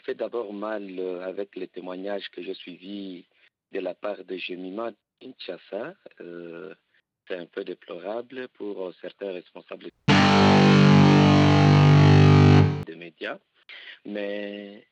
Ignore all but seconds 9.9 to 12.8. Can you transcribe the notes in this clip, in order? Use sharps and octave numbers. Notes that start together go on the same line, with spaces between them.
G2 D3